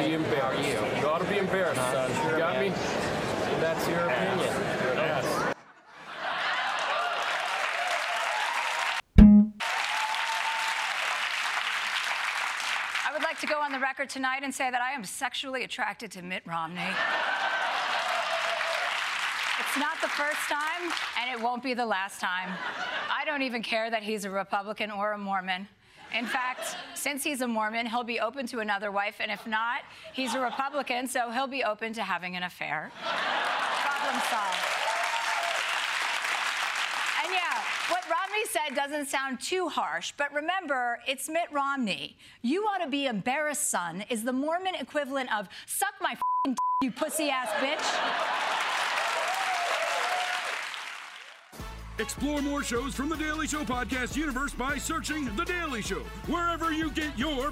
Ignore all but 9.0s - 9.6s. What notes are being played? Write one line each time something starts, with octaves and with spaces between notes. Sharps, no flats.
G#3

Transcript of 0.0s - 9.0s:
be embarrassed. you? You ought to be embarrassed, son. Sure, you got man. me? That's your opinion. Yes.